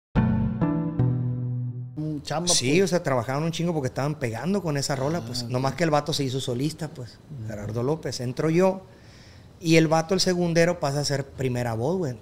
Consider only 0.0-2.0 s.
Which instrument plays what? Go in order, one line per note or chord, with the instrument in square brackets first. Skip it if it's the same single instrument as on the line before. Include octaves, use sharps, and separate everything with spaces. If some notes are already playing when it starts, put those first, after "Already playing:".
[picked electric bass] G1 B2 F#3 A3
E3 D4
B2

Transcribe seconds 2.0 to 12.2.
un chamba. Sí, pues. o sea, trabajaban un chingo porque estaban pegando con esa rola, pues. Ah, Nomás que el vato se hizo solista, pues. Gerardo López. Entro yo. Y el vato, el segundero, pasa a ser primera voz, güey.